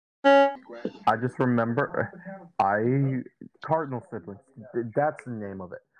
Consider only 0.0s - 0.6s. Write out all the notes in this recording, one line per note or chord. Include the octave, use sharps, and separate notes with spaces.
C#4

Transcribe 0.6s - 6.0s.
I just remember I Cardinal Siblings. That's the name of it.